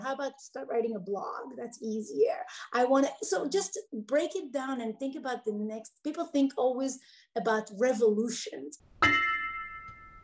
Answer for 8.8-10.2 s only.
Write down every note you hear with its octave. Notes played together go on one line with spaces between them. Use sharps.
E6 A6 A#6 C7 F#7